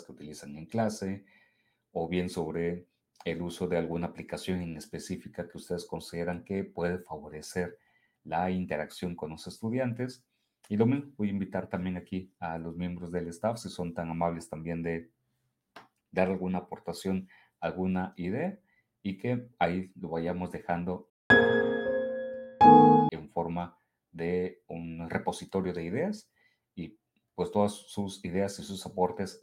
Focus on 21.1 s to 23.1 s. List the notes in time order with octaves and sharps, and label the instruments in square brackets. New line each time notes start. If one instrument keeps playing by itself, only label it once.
[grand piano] A#3 C4 G#4 [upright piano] G#6
[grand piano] C5
[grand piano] D#3 A3 B3 [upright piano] G#5